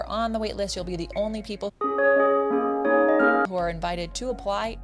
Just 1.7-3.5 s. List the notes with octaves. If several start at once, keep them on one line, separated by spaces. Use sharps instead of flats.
C#4 G#4 D#6
C#5
C#4 G#4 D#5
A#3 C#4 G#4
A#3 D#4 G#4 C#5
D#5
A#3 C#4 G#4 F6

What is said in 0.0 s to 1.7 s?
on the wait list, you'll be the only people